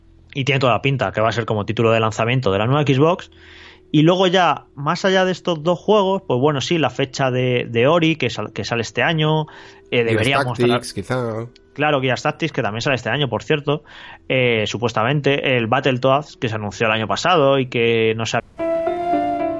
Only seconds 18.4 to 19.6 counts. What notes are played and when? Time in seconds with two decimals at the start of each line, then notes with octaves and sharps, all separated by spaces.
18.59 E4 E5
18.87 F4
19.00 F5
19.13 D4
19.40 E4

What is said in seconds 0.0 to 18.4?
Y tiene toda la pinta que va a ser como título de lanzamiento de la nueva Xbox. Y luego ya, más allá de estos dos juegos, pues bueno, sí, la fecha de, Ori, que, que sale este año, eh, deberíamos... quizá. Claro, Gears Tactics, que también sale este año, por cierto, eh, supuestamente, el Battletoads, que se anunció el año pasado y que no se ha